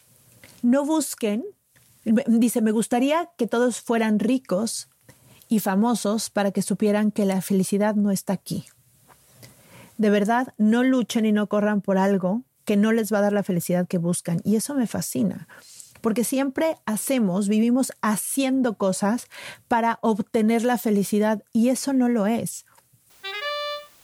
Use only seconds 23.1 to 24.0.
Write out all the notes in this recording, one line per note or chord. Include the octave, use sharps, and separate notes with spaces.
G4
G#4
D5